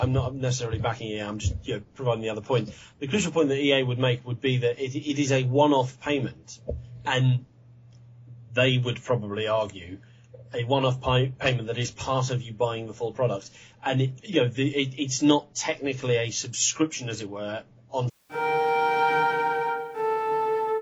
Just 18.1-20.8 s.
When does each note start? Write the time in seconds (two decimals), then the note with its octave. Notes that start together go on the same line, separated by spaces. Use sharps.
18.33 A#4 G5
19.96 A4